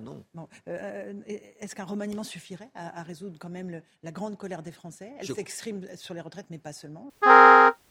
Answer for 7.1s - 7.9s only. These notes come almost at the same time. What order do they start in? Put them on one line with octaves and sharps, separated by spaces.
G#4 C4 A#4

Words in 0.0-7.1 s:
Non. Est-ce qu'un remaniement suffirait à, résoudre quand même la grande colère des Français? Elle s'exprime sur les retraites, mais pas seulement.